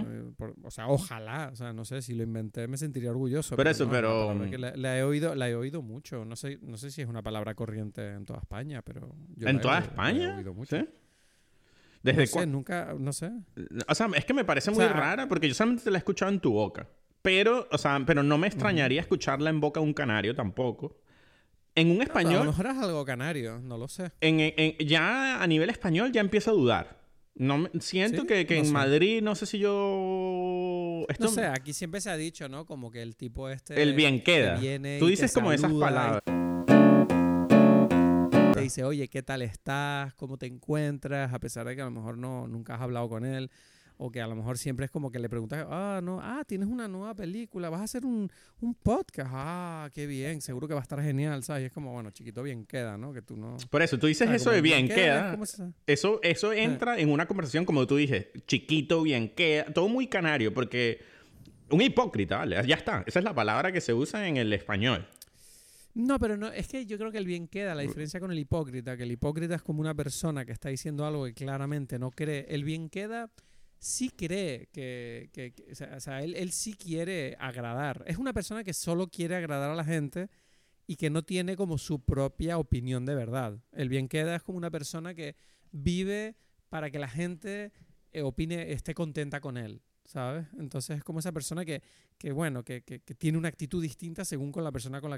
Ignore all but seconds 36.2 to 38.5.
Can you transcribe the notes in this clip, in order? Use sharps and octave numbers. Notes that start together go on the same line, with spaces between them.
F2
C#3 F#3 A3 D4
F2
C#3 F#3 A3 D4
F2
C#3 F#3 A3 D4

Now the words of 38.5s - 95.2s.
te dice, oye, ¿qué tal estás? ¿Cómo te encuentras? A pesar de que a lo mejor no, nunca has hablado con él. O que a lo mejor siempre es como que le preguntas, ah, no, ah, tienes una nueva película, vas a hacer un, un podcast. Ah, qué bien, seguro que va a estar genial, ¿sabes? Y es como, bueno, chiquito, bien queda, ¿no? Que tú no... Por eso, tú dices ¿sabes? eso de bien queda. ¿cómo es eso? Eso, eso entra en una conversación, como tú dices, chiquito, bien queda, todo muy canario, porque un hipócrita, ¿vale? Ya está. Esa es la palabra que se usa en el español. No, pero no, es que yo creo que el bien queda, la diferencia con el hipócrita, que el hipócrita es como una persona que está diciendo algo que claramente no cree. El bien queda sí cree que, que- que- o sea, él, él sí quiere agradar. Es una persona que solo quiere agradar a la gente y que no tiene como su propia opinión de verdad. El bien queda es como una persona que vive para que la gente eh, opine, esté contenta con él. ¿Sabes? Entonces es como esa persona que, que bueno, que, que- que tiene una actitud distinta según con la persona con la